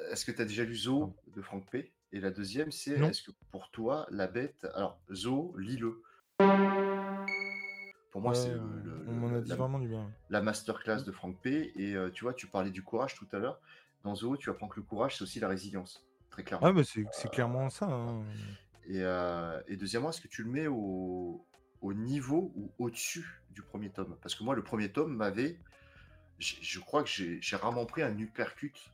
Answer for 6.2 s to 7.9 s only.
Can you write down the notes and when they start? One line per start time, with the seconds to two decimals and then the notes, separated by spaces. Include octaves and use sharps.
6.40 G3
7.28 C#7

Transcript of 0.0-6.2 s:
est-ce que tu as déjà lu Zo de Franck P? Et la deuxième, c'est est-ce que pour toi, la bête. Alors, Zo, lis-le.